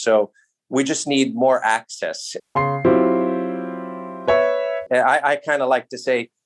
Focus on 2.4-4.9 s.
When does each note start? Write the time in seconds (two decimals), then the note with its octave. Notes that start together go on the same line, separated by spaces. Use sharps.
2.55 C#3 C6 C7
2.85 F#3 C4 E4 F4 G4 C5
4.28 B4 C#5 E5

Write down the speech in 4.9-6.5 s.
I, I kind of like to say